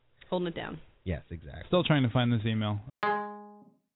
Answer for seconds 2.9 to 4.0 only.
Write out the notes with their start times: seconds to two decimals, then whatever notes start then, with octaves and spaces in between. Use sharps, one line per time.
3.03 G#3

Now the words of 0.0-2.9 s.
holding it down. Yes, exactly. Still trying to find this email.